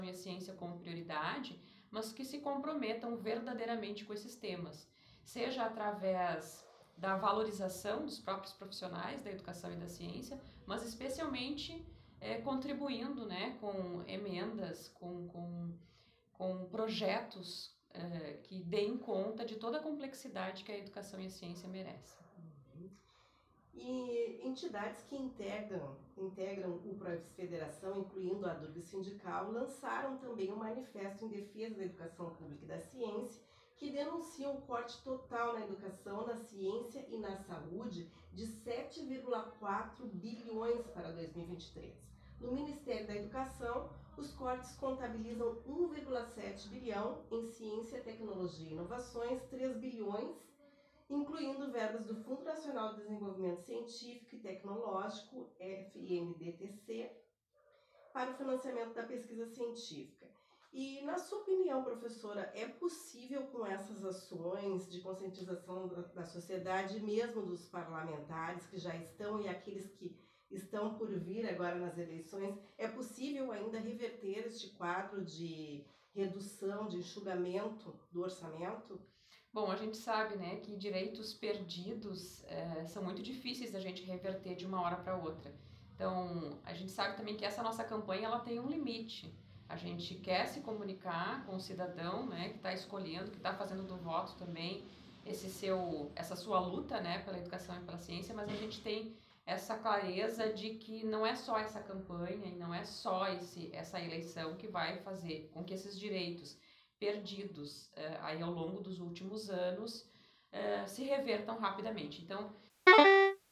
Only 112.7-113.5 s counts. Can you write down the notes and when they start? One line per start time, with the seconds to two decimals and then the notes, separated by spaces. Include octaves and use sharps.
112.87 F#4
112.93 A4
112.98 D4
113.04 G4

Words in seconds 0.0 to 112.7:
e a ciência como prioridade, mas que se comprometam verdadeiramente com esses temas, seja através da valorização dos próprios profissionais da educação e da ciência, mas especialmente é, contribuindo né, com emendas, com, com, com projetos é, que deem conta de toda a complexidade que a educação e a ciência merecem. Uhum. E entidades que integram, integram o Proefs Federação, incluindo a Durga Sindical, lançaram também um manifesto em defesa da educação pública e da ciência, que denunciam o corte total na educação, na ciência e na saúde de 7,4 bilhões para 2023. No Ministério da Educação, os cortes contabilizam 1,7 bilhão em ciência, tecnologia e inovações, 3 bilhões, incluindo verbas do Fundo Nacional de Desenvolvimento Científico e Tecnológico, FNDTC, para o financiamento da pesquisa científica. E, na sua opinião, professora, é possível com essas ações de conscientização da, da sociedade, mesmo dos parlamentares que já estão e aqueles que estão por vir agora nas eleições, é possível ainda reverter este quadro de redução, de enxugamento do orçamento? Bom, a gente sabe né, que direitos perdidos é, são muito difíceis da gente reverter de uma hora para outra. Então, a gente sabe também que essa nossa campanha ela tem um limite. A gente quer se comunicar com o cidadão, né, que está escolhendo, que está fazendo do voto também esse seu, essa sua luta, né, pela educação e pela ciência, mas a gente tem essa clareza de que não é só essa campanha e não é só esse, essa eleição que vai fazer com que esses direitos perdidos eh, aí ao longo dos últimos anos eh, se revertam rapidamente. Então,